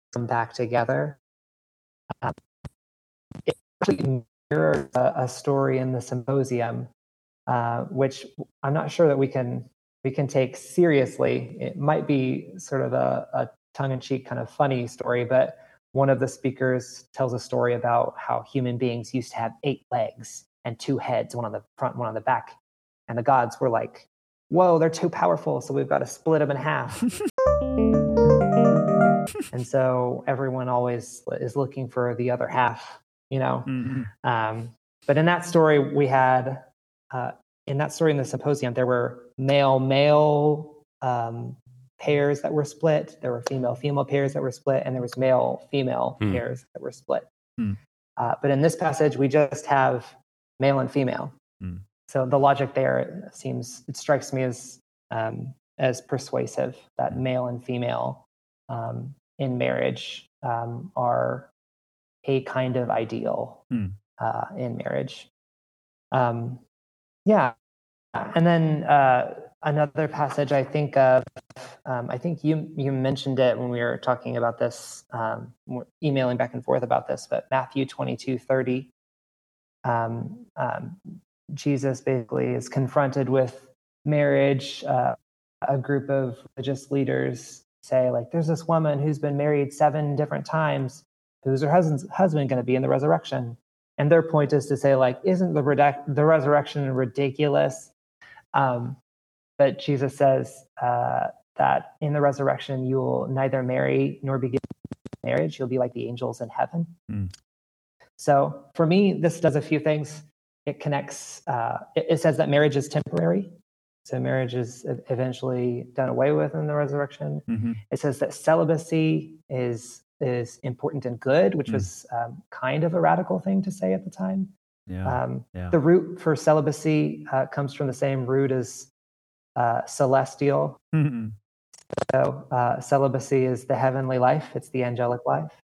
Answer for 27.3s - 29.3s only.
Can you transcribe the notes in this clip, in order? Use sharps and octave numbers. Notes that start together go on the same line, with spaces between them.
C5
D2 D5
C4
A3
D3 D5
D2
A#4
D3
C5
G3 F5
A#3 D#5
D5
D#3 D#5
G3 D#5
G3 F5